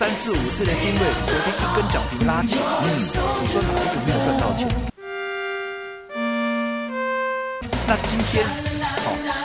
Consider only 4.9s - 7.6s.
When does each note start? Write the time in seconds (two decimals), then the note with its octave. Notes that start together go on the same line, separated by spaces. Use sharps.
5.01 G4 F5
6.12 A#3 D5
6.92 C5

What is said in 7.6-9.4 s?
那今天，好、哦，